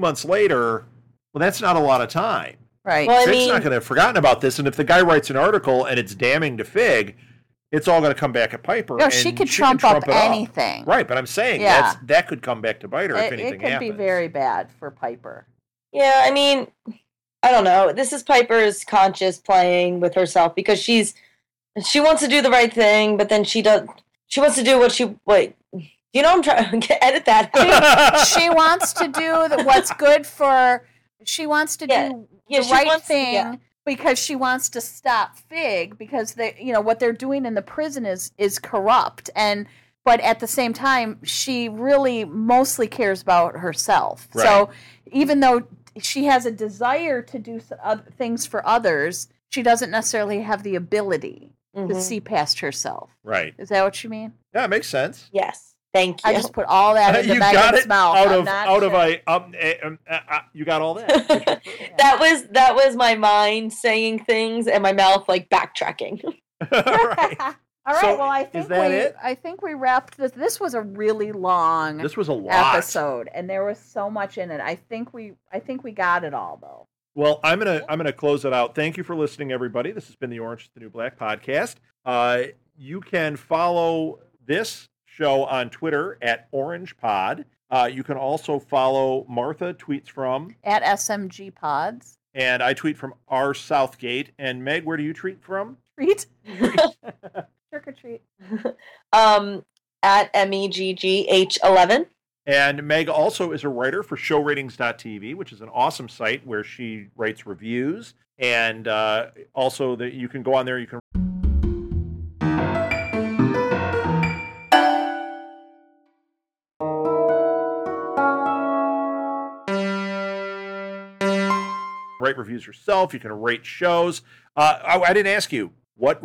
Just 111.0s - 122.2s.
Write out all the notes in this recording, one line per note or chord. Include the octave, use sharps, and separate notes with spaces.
F#3
C#2
F4
E2
D#2
G1
E5
D7
A3
C3
B4
F#1
A#4
E2
D7
D4 E4 F#5 G5
D#3
E4
F#5
F#4
C#4
E5
G3
G3
C6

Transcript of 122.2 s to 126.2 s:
write reviews yourself, you can rate shows. Uh, I, I didn't ask you, what